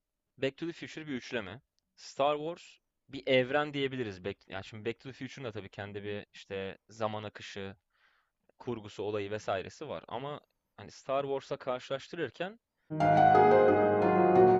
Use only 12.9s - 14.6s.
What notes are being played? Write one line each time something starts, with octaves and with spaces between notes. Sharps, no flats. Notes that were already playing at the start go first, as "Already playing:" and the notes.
Already playing: D#3
G#2 F5
F#5
A#3 G#4
C5
G#2 G#4
F#3 F4
A#2 F#4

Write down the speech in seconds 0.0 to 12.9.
Back to the Future bir üçleme. Star Wars bir evren diyebiliriz. Back, ya şimdi Back to the Future'ın da tabii kendi bir işte zaman akışı, kurgusu, olayı vesairesi var. Ama hani Star Wars'a karşılaştırırken